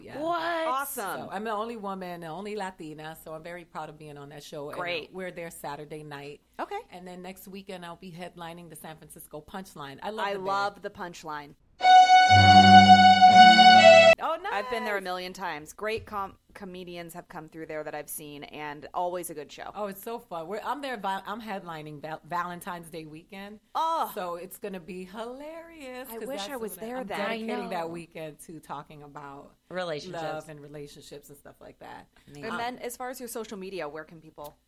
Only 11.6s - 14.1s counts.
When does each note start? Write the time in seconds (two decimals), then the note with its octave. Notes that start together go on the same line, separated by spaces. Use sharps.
11.82 F#5
12.31 G2 F#3
13.29 A2 F#3 F#5
13.78 E5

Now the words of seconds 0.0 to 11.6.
Yeah. what? Awesome. So I'm the only woman, the only Latina, so I'm very proud of being on that show. And, uh, Great. we're there Saturday night. Okay. And then next weekend I'll be headlining the San Francisco Punchline. I love. I the love the punchline.